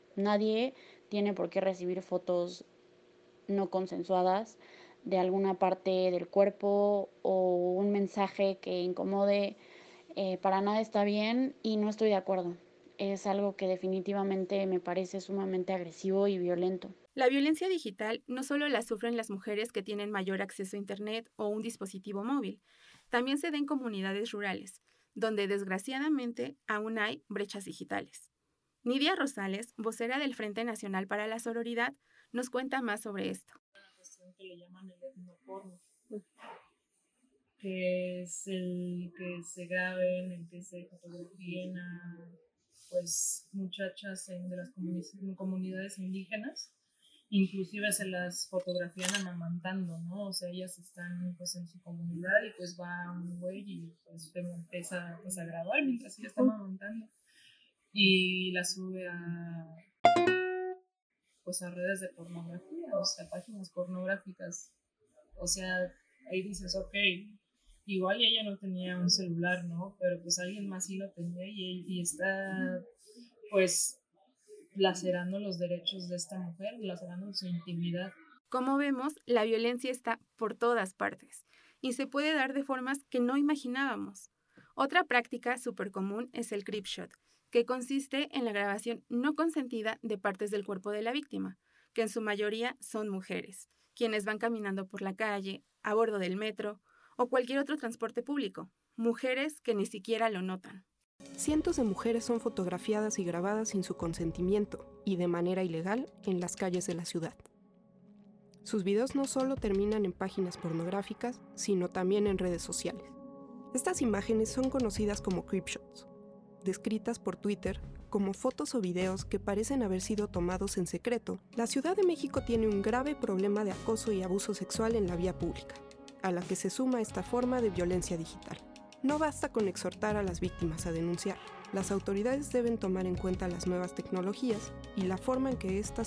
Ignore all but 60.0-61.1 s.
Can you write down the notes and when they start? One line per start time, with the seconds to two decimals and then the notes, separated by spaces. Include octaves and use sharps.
60.05 F5
60.16 F4
60.27 F#4